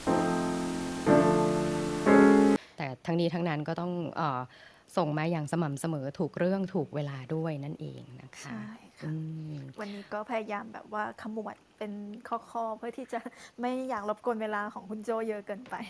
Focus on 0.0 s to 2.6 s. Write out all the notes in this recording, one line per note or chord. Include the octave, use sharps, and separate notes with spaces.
F3 A3 C4 D#4
D3 F3 A3 D4
G#3 C#4 F#4 A4 C5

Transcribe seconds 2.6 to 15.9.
แต่ทั้งนี้ทั้งนั้นก็ต้องเออส่งมาอย่างสม่ำเสมอถูกเรื่องถูกเวลาด้วยนั่นเองนะคะใช่ค่ะอืมวันนี้ก็พยายามแบบว่าขมวดเป็นข้อๆเพื่อที่จะไม่อยากรบกวนเวลาของคุณโจเยอะเกินไป